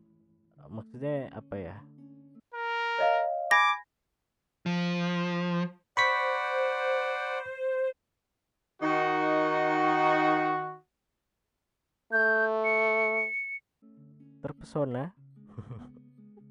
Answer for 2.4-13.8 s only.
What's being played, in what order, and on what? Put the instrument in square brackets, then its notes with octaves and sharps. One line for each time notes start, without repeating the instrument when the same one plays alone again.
[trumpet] A#4
[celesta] C#5 D#5 F5
[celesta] G#5 B5 G#6 [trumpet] D6 [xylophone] A#6
[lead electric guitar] F3
[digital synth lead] C5 [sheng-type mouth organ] D5 F#5 [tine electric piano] B5 C#6 B6
[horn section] D#3 D#4 F#4
[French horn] A3 [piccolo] G6
[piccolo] C#7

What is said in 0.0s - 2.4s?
maksudnya apa ya